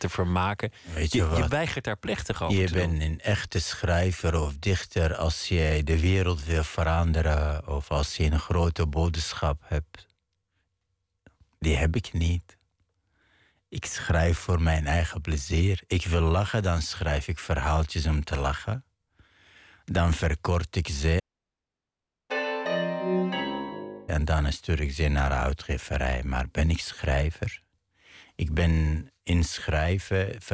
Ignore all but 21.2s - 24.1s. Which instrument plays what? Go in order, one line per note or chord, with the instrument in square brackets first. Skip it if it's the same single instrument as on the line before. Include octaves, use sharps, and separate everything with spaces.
[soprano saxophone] C4 [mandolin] A4 B4 D5
[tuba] F3 [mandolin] D5 D#5 A#5
[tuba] F#3
[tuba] C#2 [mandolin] C#5 A#5 B5
[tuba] G#1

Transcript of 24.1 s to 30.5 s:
en dan stuur ik ze naar de uitgeverij. Maar ben ik schrijver? Ik ben inschrijven.